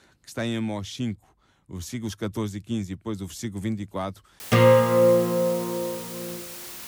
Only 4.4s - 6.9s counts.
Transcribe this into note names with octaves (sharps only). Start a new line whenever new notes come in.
A#2 F3